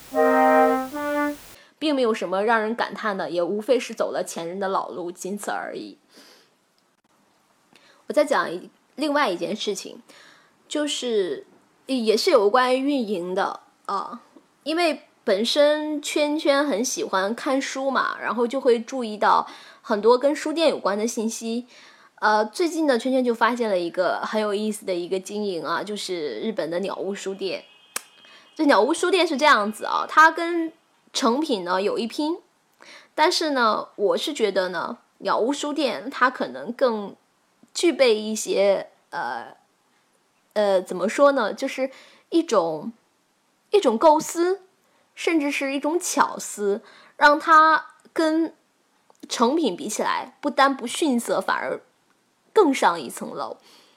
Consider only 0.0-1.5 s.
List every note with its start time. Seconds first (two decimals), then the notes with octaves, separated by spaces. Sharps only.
0.15 C4 A#4 D#5 G5
0.94 D4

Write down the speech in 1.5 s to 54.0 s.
并没有什么让人感叹的，也无非是走了前人的老路，仅此而已。我再讲一另外一件事情，就是也是有关于运营的啊，因为本身圈圈很喜欢看书嘛，然后就会注意到很多跟书店有关的信息。呃，最近呢，圈圈就发现了一个很有意思的一个经营啊，就是日本的鸟屋书店。这鸟屋书店是这样子啊，它跟成品呢有一拼，但是呢，我是觉得呢，鸟屋书店它可能更具备一些呃呃，怎么说呢，就是一种一种构思，甚至是一种巧思，让它跟成品比起来，不单不逊色，反而更上一层楼。